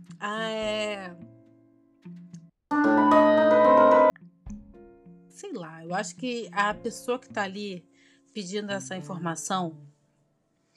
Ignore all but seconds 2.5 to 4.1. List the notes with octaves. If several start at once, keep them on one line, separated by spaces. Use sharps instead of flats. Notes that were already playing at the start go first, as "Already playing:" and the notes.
D4
A2
B5
D#5
D#4
B4
C4
A#4
B4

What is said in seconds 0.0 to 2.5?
Ah, é...